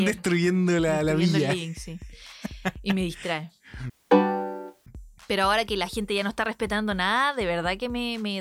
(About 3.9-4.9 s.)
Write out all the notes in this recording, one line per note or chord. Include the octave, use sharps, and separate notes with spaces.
G3 D4 F#4 G4 B4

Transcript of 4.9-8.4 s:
Pero ahora que la gente ya no está respetando nada, de verdad que me, me